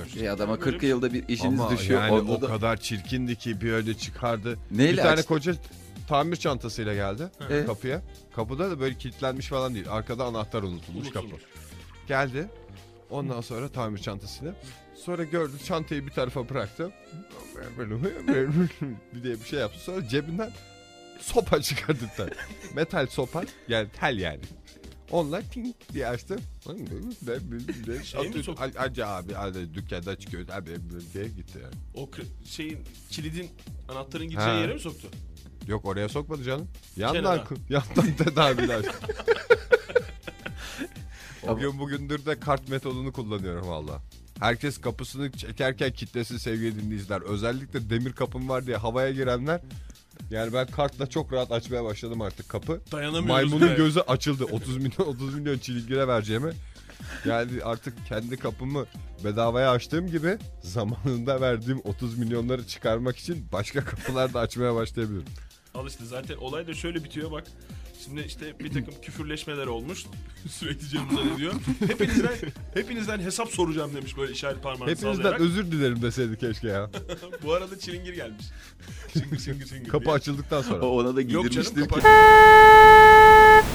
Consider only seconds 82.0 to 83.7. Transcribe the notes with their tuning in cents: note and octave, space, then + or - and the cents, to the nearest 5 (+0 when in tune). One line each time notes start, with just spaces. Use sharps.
A4 -30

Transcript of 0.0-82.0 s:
düşecek. Şey adama Yani 40 böyle- yılda bir işiniz Ama düşüyor. yani Onda o da- kadar çirkindi ki bir öyle çıkardı. Neyle bir tane açtı? koca tamir çantasıyla geldi Evet. kapıya. Kapıda da böyle kilitlenmiş falan değil. Arkada anahtar unutulmuş kapı. Geldi. Ondan sonra tamir çantasıyla. Sonra gördü çantayı bir tarafa bıraktı. bir diye bir şey yaptı. Sonra cebinden sopa çıkardı bir tane. Metal sopa. Yani tel yani. Onunla ting diye açtı. Şey mi soktu? Acı abi hadi dükkanda çıkıyor abi diye gitti yani. O kı- şeyin kilidin anahtarın gideceği Ha. yere mi soktu? Yok oraya sokmadı canım. Yandan Kenara. yandan tedaviler. Bugün bugündür de kart metodunu kullanıyorum valla. Herkes kapısını çekerken kitlesin sevgili dinleyiciler. Özellikle demir kapım var diye havaya girenler. Yani ben kartla çok rahat açmaya başladım artık kapı. Dayanamıyoruz. Maymunun be. gözü açıldı. 30 milyon 30 milyon çilingire vereceğime. Yani artık kendi kapımı bedavaya açtığım gibi zamanında verdiğim 30 milyonları çıkarmak için başka kapılar da açmaya başlayabilirim. Al işte zaten olay da şöyle bitiyor bak. Şimdi işte bir takım küfürleşmeler olmuş. Sürekli Uzan ediyor. Hepinizden, hepinizden hesap soracağım demiş böyle işaret parmağını Hepinizden sallayarak. özür dilerim deseydi keşke ya. Bu arada çilingir gelmiş. Çıngır çıngır çıngır Kapı diye. açıldıktan O sonra. ona da Yok canım giydirmiştir kapı ki.